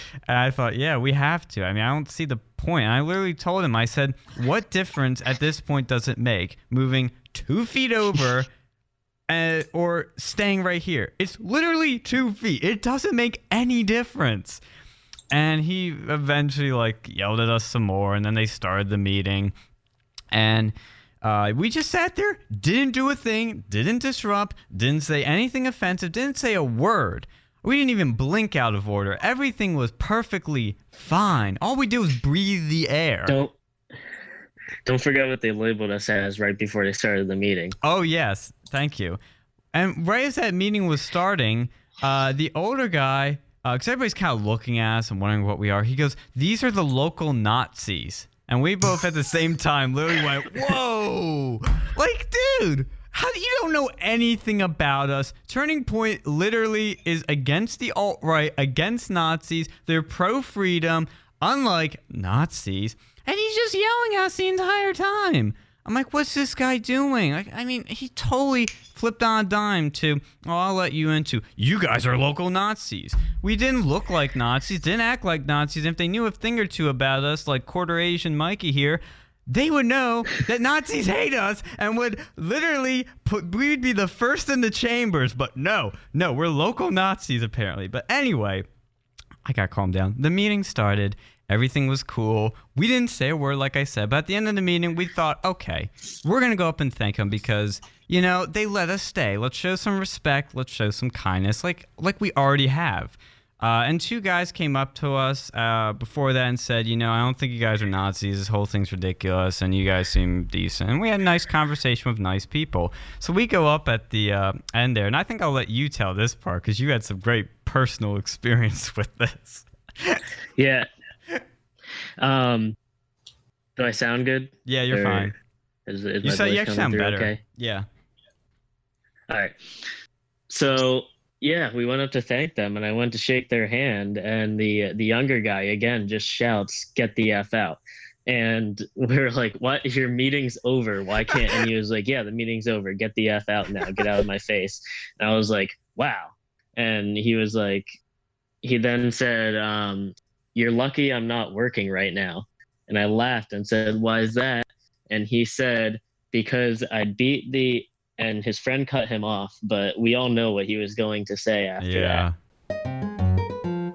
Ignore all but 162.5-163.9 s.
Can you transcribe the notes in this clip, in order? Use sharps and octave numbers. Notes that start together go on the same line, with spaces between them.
D#5
C3
G#3
F#2
A#4
B4
F3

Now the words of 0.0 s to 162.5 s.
And I thought, yeah, we have to. I mean, I don't see the point. And I literally told him, I said, what difference at this point does it make moving two feet over uh, or staying right here? It's literally two feet. It doesn't make any difference. And he eventually like yelled at us some more, and then they started the meeting. And uh, we just sat there, didn't do a thing, didn't disrupt, didn't say anything offensive, didn't say a word. We didn't even blink out of order. Everything was perfectly fine. All we did was breathe the air. Don't don't forget what they labeled us as right before they started the meeting. Oh yes, thank you. And right as that meeting was starting, uh, the older guy, because uh, everybody's kind of looking at us and wondering what we are, he goes, "These are the local Nazis." And we both at the same time literally went, Whoa! Like, dude, how you don't know anything about us? Turning Point literally is against the alt right, against Nazis. They're pro freedom, unlike Nazis. And he's just yelling at us the entire time. I'm like, what's this guy doing? Like, I mean, he totally flipped on a dime to, oh, I'll let you into, you guys are local Nazis. We didn't look like Nazis, didn't act like Nazis. And If they knew a thing or two about us, like quarter Asian Mikey here, they would know that Nazis hate us and would literally put, we'd be the first in the chambers. But no, no, we're local Nazis apparently. But anyway, I got calmed down. The meeting started Everything was cool. We didn't say a word, like I said, but at the end of the meeting, we thought, okay, we're going to go up and thank them because, you know, they let us stay. Let's show some respect. Let's show some kindness, like, like we already have. Uh, and two guys came up to us uh, before that and said, you know, I don't think you guys are Nazis. This whole thing's ridiculous, and you guys seem decent. And we had a nice conversation with nice people. So we go up at the uh, end there, and I think I'll let you tell this part because you had some great personal experience with this. yeah, um, do I sound good? Yeah, you're or fine. Is, is you, sound, you actually sound better. Okay? Yeah. All right. So yeah, we went up to thank them, and I went to shake their hand, and the the younger guy again just shouts, "Get the f out!" And we are like, "What? Your meeting's over? Why can't?" And he was like, "Yeah, the meeting's over. Get the f out now. Get out of my face." And I was like, "Wow!" And he was like, he then said, um, you're lucky I'm not working right now. And I laughed and said, Why is that? And he said, Because I beat the and his friend cut him off, but we all know what he was going to say after yeah, that.